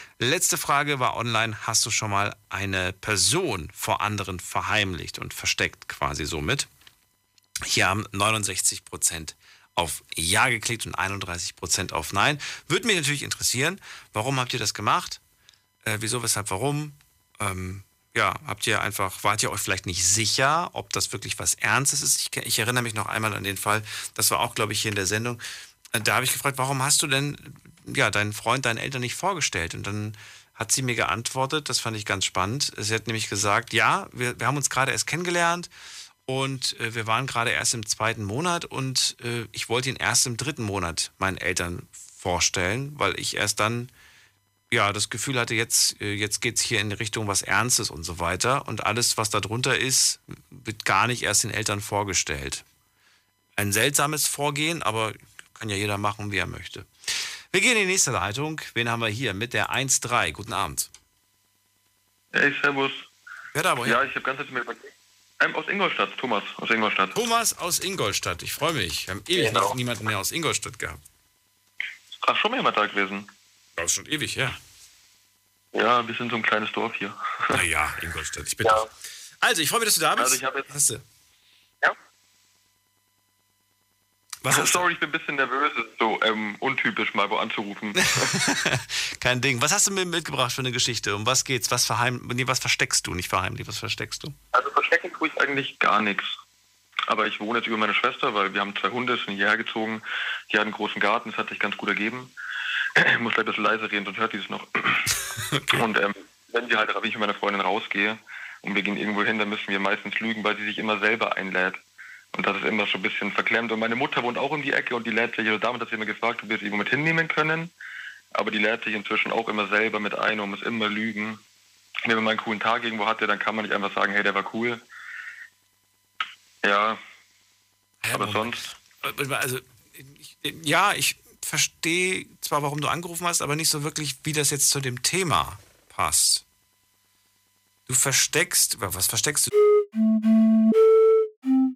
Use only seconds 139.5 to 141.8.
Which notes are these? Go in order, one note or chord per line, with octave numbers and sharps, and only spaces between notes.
G#4
A3
A3
A4
C4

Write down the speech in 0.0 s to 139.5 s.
Letzte Frage war online. Hast du schon mal eine Person vor anderen verheimlicht und versteckt quasi somit? Hier haben 69% auf Ja geklickt und 31% auf Nein. Würde mich natürlich interessieren, warum habt ihr das gemacht? Äh, wieso, weshalb, warum? Ähm, ja, habt ihr einfach, wart ihr euch vielleicht nicht sicher, ob das wirklich was Ernstes ist? Ich, ich erinnere mich noch einmal an den Fall, das war auch, glaube ich, hier in der Sendung. Äh, da habe ich gefragt, warum hast du denn ja, deinen Freund deinen Eltern nicht vorgestellt? Und dann hat sie mir geantwortet, das fand ich ganz spannend. Sie hat nämlich gesagt, ja, wir, wir haben uns gerade erst kennengelernt und äh, wir waren gerade erst im zweiten Monat und äh, ich wollte ihn erst im dritten Monat meinen Eltern vorstellen, weil ich erst dann ja das Gefühl hatte, jetzt, äh, jetzt geht es hier in Richtung was Ernstes und so weiter. Und alles, was da drunter ist, wird gar nicht erst den Eltern vorgestellt. Ein seltsames Vorgehen, aber kann ja jeder machen, wie er möchte. Wir gehen in die nächste Leitung. Wen haben wir hier mit der 1.3? Guten Abend. Hey, servus. Wer da woher? Ja, ich habe ganz mir überlegt. Ähm, aus Ingolstadt, Thomas aus Ingolstadt. Thomas aus Ingolstadt, ich freue mich. Wir haben ewig Genau. noch niemanden mehr aus Ingolstadt gehabt. Ach, schon mal jemand da gewesen? Das ist schon ewig her. Ja, wir sind so ein kleines Dorf hier. Naja, Ingolstadt, ich bitte. Also, ich freue mich, dass du da bist. Also ich habe jetzt... Hast du? Ja? Was hast Sorry, ich bin ein bisschen nervös. So ähm, untypisch, mal wo anzurufen. Kein Ding. Was hast du mir mitgebracht für eine Geschichte? Um was geht's? Was verheim nee, was versteckst du? Nicht verheimlich, was versteckst du? Also verstecken tue ich eigentlich gar nichts. Aber ich wohne jetzt über meine Schwester, weil wir haben zwei Hunde, sind hierher gezogen. Die hat einen großen Garten, das hat sich ganz gut ergeben. Ich muss gleich ein bisschen leise reden, sonst hört die es noch. Und ähm, wenn wir halt, wenn ich mit meiner Freundin rausgehe und wir gehen irgendwo hin, dann müssen wir meistens lügen, weil sie sich immer selber einlädt. Und das ist immer so ein bisschen verklemmt. Und meine Mutter wohnt auch um die Ecke und die lädt sich, also damit hat sie immer gefragt, ob wir sie irgendwo mit hinnehmen können. Aber die lädt sich inzwischen auch immer selber mit ein und muss immer lügen. Wenn man mal einen coolen Tag irgendwo hatte, dann kann man nicht einfach sagen, hey, der war cool. Ja, aber sonst. Also, ich, ja, ich verstehe zwar, warum du angerufen hast, aber nicht so wirklich, wie das jetzt zu dem Thema passt. Du versteckst, was versteckst du?